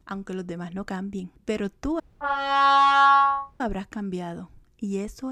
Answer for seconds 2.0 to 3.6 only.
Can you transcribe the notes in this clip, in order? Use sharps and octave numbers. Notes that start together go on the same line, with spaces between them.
C#4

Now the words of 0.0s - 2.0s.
aunque los demás no cambien, pero tú